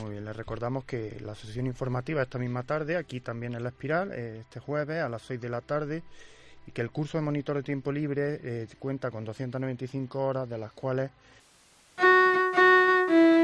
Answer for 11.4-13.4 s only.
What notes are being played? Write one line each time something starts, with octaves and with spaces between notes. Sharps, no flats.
F#4
F#4
E4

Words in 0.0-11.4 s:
Muy bien, les recordamos que la sesión informativa esta misma tarde, aquí también en la espiral, eh, este jueves a las 6 de la tarde, y que el curso de monitor de tiempo libre eh, cuenta con 295 horas, de las cuales